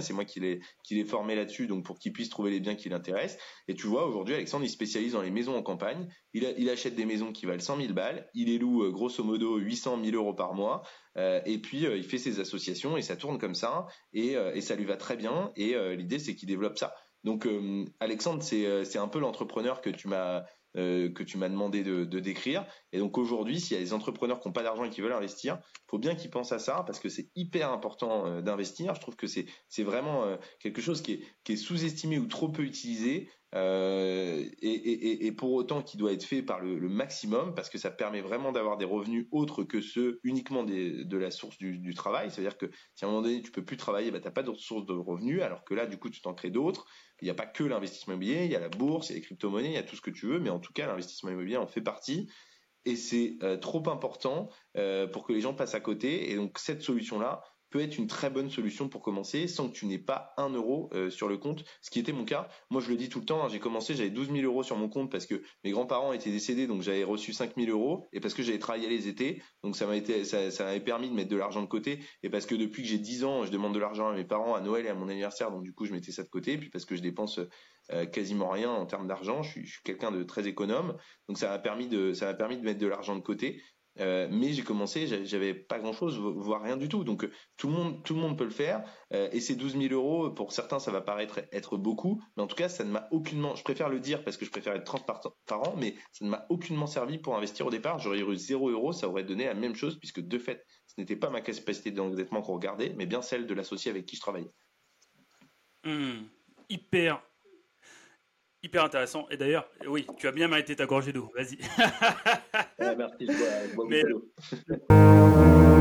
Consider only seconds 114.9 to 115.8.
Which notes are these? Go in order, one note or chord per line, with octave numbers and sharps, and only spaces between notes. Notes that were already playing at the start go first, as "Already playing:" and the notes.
Already playing: G#2 D#3
E2 D#3